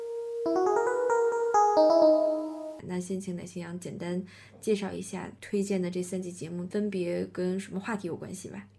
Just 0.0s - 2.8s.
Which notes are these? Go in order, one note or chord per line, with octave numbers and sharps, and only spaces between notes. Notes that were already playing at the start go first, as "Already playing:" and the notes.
Already playing: A#4
E4
F#4
G#4
A#4
B4
A#4
A#4
G#4
D#4
E4
D#4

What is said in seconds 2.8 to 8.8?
那先请奶夕阳简单介绍一下推荐的这三期节目分别跟什么话题有关系吧。